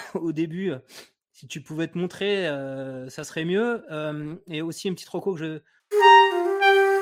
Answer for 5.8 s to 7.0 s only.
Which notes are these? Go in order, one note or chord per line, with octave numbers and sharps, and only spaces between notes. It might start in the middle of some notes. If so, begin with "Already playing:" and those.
G#4
G4 A#5
F4
G4
G4 G5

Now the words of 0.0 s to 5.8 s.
au début, si tu pouvais te montrer, ça serait mieux. et aussi, reco que je,